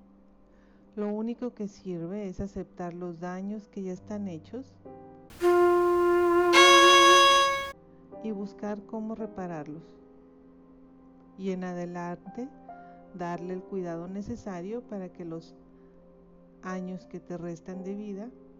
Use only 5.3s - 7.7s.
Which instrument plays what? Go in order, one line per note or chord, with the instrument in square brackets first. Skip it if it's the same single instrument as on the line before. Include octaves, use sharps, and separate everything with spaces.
[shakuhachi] F4
[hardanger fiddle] C#5